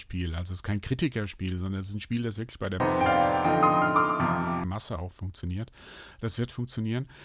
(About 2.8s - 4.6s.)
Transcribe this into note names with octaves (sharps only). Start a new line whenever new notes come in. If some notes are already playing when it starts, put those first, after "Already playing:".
Already playing: F2 C3 D#3 B3 D#4 C5 D#5
G5
D5 F5
D3 F3 C4 D#4 D#5 G5
C6 D#6
F6
D6 F6
F2 C3 F3